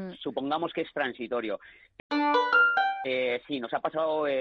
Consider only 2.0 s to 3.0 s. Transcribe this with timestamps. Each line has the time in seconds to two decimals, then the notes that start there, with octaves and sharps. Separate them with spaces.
2.11 D4
2.34 B4
2.53 F6
2.77 G5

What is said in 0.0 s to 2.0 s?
supongamos que es transitorio.